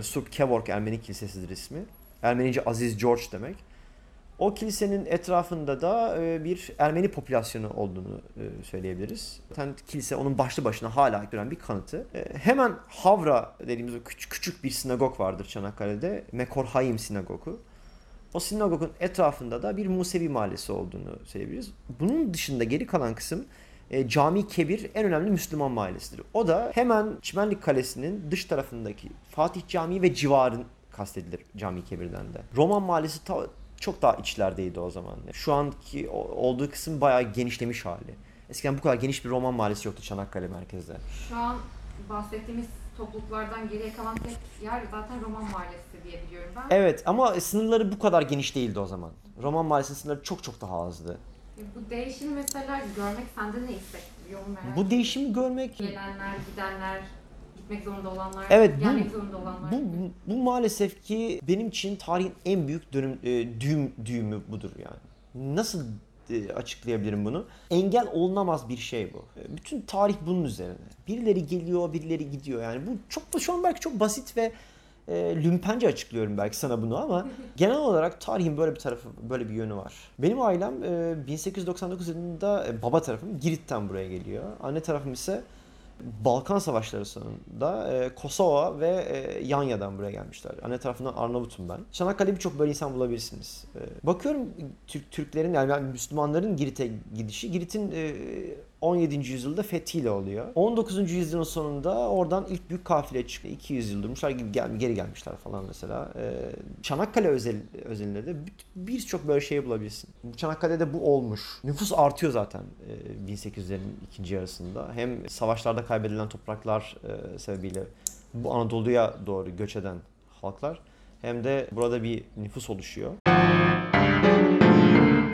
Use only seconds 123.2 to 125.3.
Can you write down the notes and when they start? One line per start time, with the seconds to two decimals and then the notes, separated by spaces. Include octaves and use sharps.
123.26 G#1 F3 F#5
123.93 C#2 G2 D4 F5 B6
124.23 F3 G3 G4 G#4 D5
124.38 F#3 D4
124.61 G#2 B2 D3 F3 G#3 A3
124.95 C#2 D3 A#3 C7